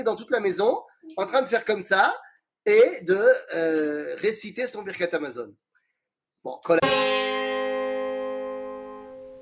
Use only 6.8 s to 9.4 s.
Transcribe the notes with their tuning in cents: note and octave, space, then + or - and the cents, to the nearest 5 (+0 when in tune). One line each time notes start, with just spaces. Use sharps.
G#3 +20 C4 +0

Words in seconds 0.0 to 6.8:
dans toute la maison, en train de faire comme ça, et de euh, réciter son Birkat Amazon. Bon, kol